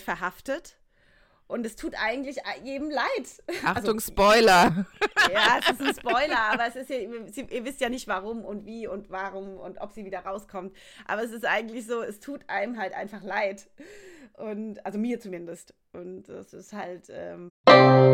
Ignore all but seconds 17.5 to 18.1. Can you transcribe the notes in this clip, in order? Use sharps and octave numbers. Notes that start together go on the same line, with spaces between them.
C3 C4 G4 D5